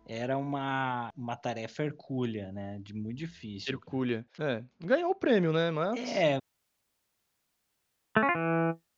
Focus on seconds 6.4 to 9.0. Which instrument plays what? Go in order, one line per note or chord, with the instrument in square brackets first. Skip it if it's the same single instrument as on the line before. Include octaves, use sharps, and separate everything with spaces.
[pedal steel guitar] A3
C#4
F4
E3